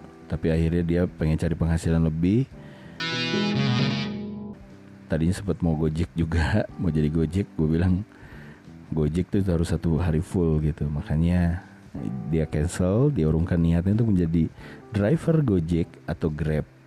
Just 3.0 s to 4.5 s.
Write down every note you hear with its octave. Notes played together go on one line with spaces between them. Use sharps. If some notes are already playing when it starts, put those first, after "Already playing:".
Already playing: B1 E3 C#4
B2
G#3
F#1 C#3
B2
F#1 C#3
C#3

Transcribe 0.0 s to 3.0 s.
tapi akhirnya dia pengen cari penghasilan lebih.